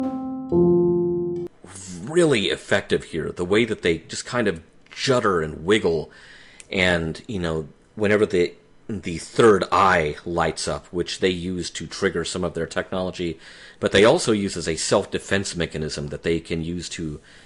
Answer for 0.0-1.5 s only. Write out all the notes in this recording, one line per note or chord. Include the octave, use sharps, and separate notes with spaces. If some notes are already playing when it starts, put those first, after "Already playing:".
Already playing: C4
F3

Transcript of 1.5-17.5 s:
really effective here. The way that they just kind of judder and wiggle, and you know, whenever the the third eye lights up, which they use to trigger some of their technology, but they also use as a self defense mechanism that they can use to